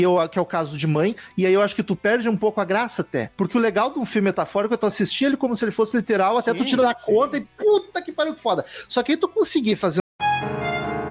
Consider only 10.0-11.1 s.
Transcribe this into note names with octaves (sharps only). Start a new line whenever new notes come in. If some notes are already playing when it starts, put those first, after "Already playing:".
F1 G#5
D#2 D3 G#3 D#4
F1 F5
D#2 D3 G#3 D#4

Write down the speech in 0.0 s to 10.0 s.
eu que é o caso de mãe, e aí eu acho que tu perde um pouco a graça até. Porque o legal de um filme metafórico é tu assistir ele como se ele fosse literal, até Sim, tu tirar a conta e puta que pariu que foda. Só que aí tu conseguir fazer